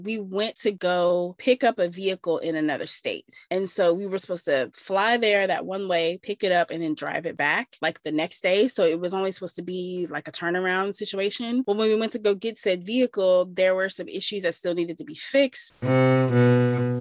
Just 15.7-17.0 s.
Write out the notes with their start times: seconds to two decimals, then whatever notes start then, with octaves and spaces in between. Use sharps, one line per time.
15.83 C3
16.33 B2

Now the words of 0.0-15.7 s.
We went to go pick up a vehicle in another state. And so we were supposed to fly there that one way, pick it up, and then drive it back like the next day. So it was only supposed to be like a turnaround situation. But when we went to go get said vehicle, there were some issues that still needed to be fixed.